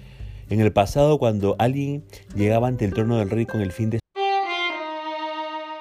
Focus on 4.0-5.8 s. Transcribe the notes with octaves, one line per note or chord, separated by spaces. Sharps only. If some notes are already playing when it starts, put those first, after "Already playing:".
G4
F4
D#4